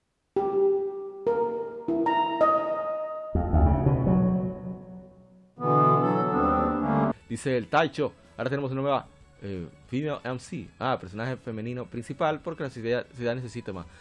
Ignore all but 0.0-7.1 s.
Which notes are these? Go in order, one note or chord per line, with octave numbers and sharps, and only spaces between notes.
G4
A#4
E4
A#5
D#5
F2
D2
C#3
B2
F#3
B2 D3 E3 B3
F#3 A4
D#2 G3 B3 C4 D4
D3 G3 A3 A#3 C#4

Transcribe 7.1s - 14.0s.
Dice el Taicho. Ahora tenemos una nueva eh, female MC. Ah, personaje femenino principal porque la ciudad, necesita más.